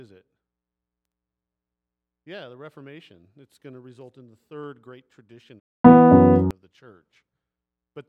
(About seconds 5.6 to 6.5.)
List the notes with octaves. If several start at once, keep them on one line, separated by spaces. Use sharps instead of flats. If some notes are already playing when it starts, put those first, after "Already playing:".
E3 B3
F#2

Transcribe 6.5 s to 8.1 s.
of the church. But